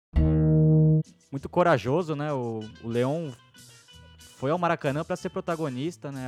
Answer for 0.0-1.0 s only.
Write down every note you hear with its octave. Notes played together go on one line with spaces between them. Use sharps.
D#2 D#3